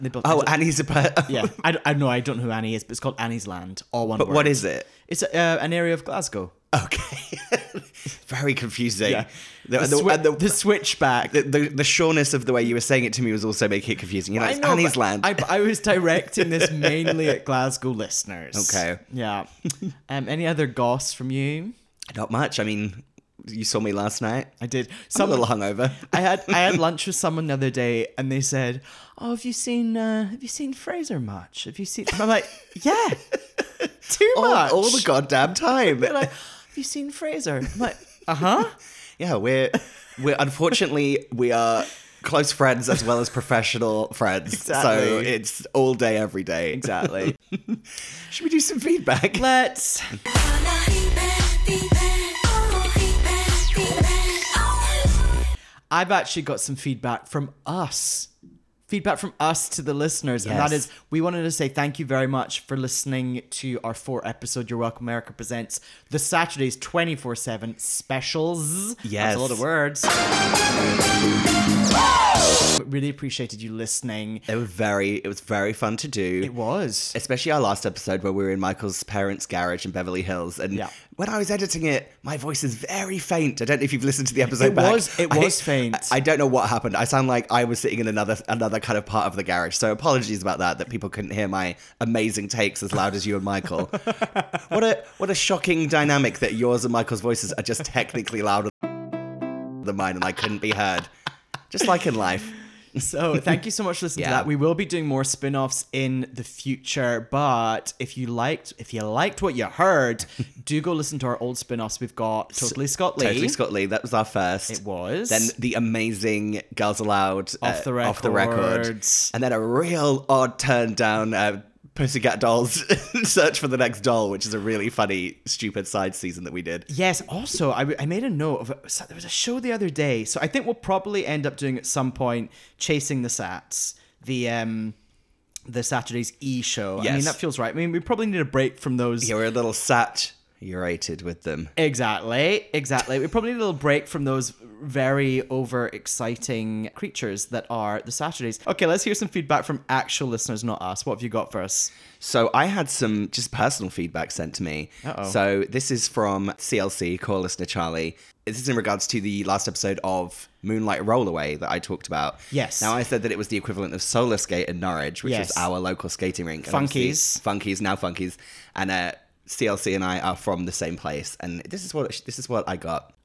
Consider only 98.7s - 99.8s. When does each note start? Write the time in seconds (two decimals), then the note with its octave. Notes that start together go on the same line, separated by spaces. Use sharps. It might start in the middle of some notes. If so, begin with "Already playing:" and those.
98.83 C2 E4
99.12 C2 E4
99.41 C3 E4